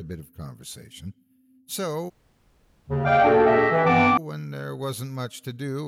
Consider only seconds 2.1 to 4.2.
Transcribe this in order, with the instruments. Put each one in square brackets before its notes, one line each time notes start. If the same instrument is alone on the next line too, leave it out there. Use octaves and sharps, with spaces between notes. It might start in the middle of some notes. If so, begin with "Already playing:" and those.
[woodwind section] D#2 C#3
D5 D#5 F5 G5
A#2 A#3 D4 F#4 G#4 A4
G4 D#5 E5
E3
G2 B3 C4 F#5 A5 D6